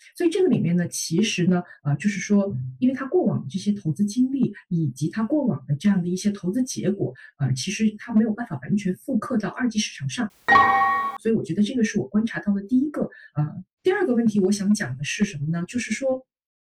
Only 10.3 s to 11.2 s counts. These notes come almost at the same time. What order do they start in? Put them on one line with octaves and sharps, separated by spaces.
A#6 G5 C#6